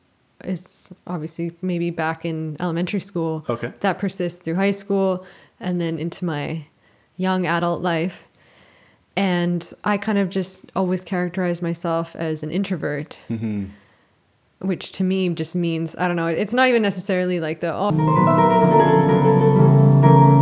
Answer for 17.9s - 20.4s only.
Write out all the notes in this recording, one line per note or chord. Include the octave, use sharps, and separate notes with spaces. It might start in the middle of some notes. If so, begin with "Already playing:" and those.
Already playing: C3 D#3 F#3 A3
A#4
C5
A#2 F#3 B3 B4
E5
A#4
A#4
D3 F3 A#3 C#4 A#4
A4
G#4
A4
C#3 F#3 B3 A#4
A4
A4
C#3 E3 G3
E3 A3 C#4 A#4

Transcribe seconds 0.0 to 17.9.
is obviously maybe back in elementary school. Okay. That persists through high school and then into my young adult life. And I kind of just always characterize myself as an introvert. Which to me just means, I don't know, it's not even necessarily like the, oh,